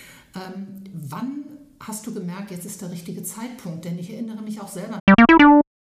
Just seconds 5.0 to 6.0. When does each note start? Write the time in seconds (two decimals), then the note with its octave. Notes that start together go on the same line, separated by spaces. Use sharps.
5.08 G3
5.18 A#3
5.29 E4
5.39 D4